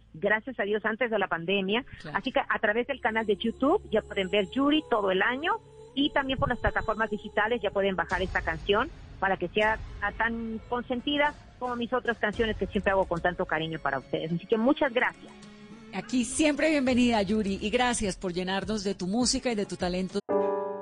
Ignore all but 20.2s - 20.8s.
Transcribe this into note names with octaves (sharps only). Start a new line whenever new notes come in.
G3 D4 G#4